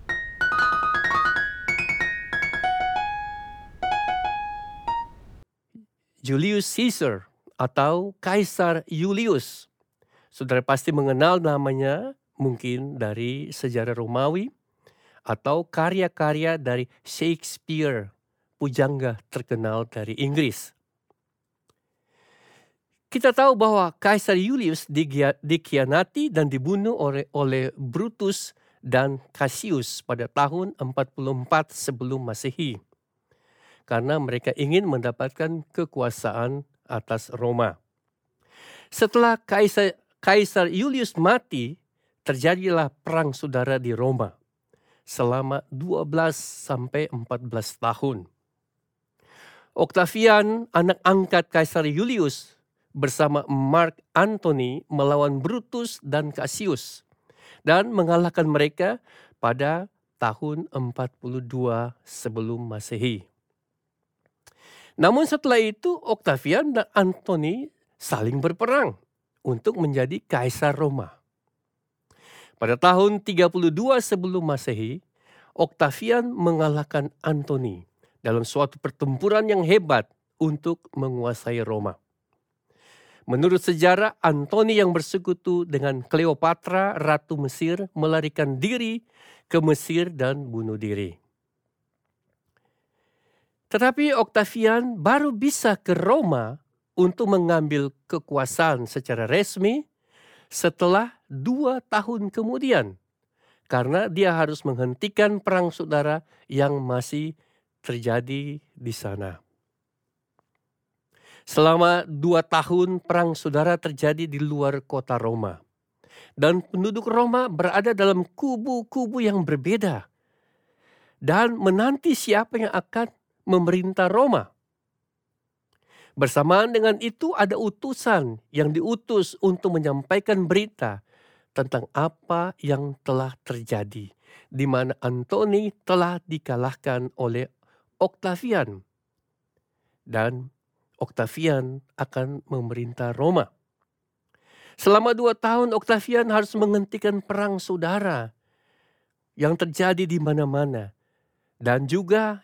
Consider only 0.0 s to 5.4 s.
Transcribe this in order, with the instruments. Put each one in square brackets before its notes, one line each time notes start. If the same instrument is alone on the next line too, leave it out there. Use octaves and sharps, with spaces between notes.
[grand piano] A#6
F#6
D#6
F#6
D#6
D#6
D#6
G#6
A#6
C#6
D#6
F#6
G#6
C#7
D#7
C#7
A#6
G#6
C#7
G#6
F#5
F#5
G#5
F#5
G#5
F#5
G#5
A#5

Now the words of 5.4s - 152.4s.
Julius Caesar atau Kaisar Julius. Saudara pasti mengenal namanya mungkin dari sejarah Romawi atau karya-karya dari Shakespeare, pujangga terkenal dari Inggris. Kita tahu bahwa Kaisar Julius dikhianati dan dibunuh oleh, oleh Brutus dan Cassius pada tahun 44 sebelum Masehi. Karena mereka ingin mendapatkan kekuasaan atas Roma. Setelah Kaisar, Kaisar Julius mati, terjadilah perang saudara di Roma selama 12 sampai 14 tahun. Octavian, anak angkat Kaisar Julius, bersama Mark Antony melawan Brutus dan Cassius dan mengalahkan mereka pada tahun 42 sebelum Masehi. Namun setelah itu Octavian dan Antony saling berperang untuk menjadi kaisar Roma. Pada tahun 32 sebelum Masehi, Octavian mengalahkan Antony dalam suatu pertempuran yang hebat untuk menguasai Roma. Menurut sejarah, Antoni yang bersekutu dengan Cleopatra, Ratu Mesir, melarikan diri ke Mesir dan bunuh diri. Tetapi Octavian baru bisa ke Roma untuk mengambil kekuasaan secara resmi setelah dua tahun kemudian. Karena dia harus menghentikan perang saudara yang masih terjadi di sana. Selama dua tahun perang saudara terjadi di luar kota Roma. Dan penduduk Roma berada dalam kubu-kubu yang berbeda. Dan menanti siapa yang akan memerintah Roma. Bersamaan dengan itu ada utusan yang diutus untuk menyampaikan berita tentang apa yang telah terjadi. Di mana Antoni telah dikalahkan oleh Octavian. Dan Octavian akan memerintah Roma. Selama dua tahun Octavian harus menghentikan perang saudara yang terjadi di mana-mana. Dan juga